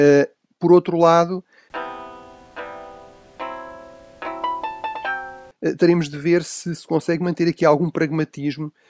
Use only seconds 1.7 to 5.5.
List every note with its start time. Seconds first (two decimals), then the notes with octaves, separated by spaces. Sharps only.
1.74 C3 E3 G3 B3
2.56 C3 E3 G3 B3
3.40 F#3 C4 E4
4.22 F#3 C4 E4
4.44 B5
4.63 A5
4.84 A5
4.95 A5
5.05 F#3 C4 G5